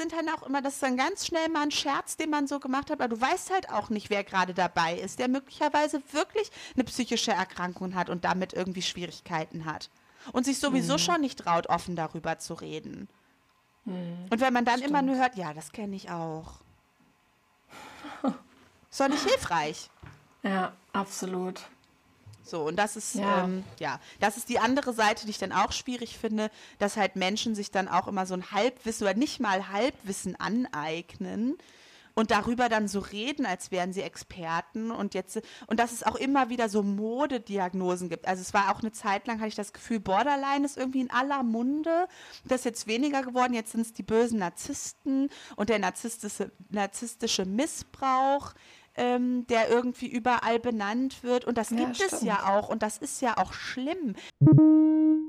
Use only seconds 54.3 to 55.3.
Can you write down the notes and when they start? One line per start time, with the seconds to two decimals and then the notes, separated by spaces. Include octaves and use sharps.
54.41 C#3
54.47 D#4
54.52 C#3
54.58 D#4